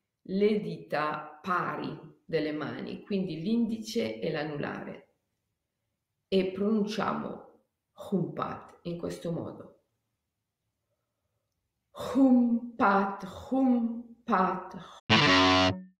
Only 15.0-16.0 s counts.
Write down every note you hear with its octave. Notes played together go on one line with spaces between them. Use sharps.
A2
E3
D3
F#2